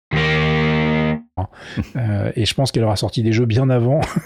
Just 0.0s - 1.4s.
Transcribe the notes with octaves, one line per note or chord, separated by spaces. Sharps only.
D#2 A#3